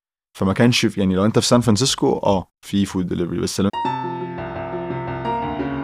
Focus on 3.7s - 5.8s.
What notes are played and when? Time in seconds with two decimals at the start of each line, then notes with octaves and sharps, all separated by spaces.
3.73 A#5
3.85 C3 A5
4.03 F3
4.21 F3
4.38 C2
4.55 C2
4.72 F3
4.90 C3
5.07 C2
5.25 A#3 A#5
5.42 D2
5.59 C#3